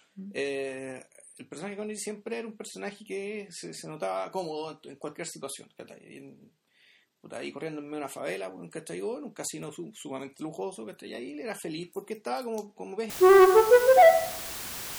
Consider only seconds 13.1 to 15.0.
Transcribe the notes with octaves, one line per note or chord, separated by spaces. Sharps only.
F#4
G4
F#4
A4
B4
C5
F#5
E5